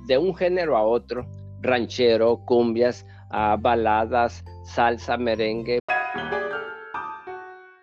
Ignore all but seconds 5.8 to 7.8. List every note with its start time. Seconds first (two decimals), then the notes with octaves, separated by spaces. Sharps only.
5.88 D#5 F5 F#5 B5 G#6 D#7
6.14 D#1 D#2 G4 F#6 G7
6.31 G4 G#4 D5 G#5
6.51 A4 F6 G6
6.94 A5 D6 D#6 G6
7.27 F#4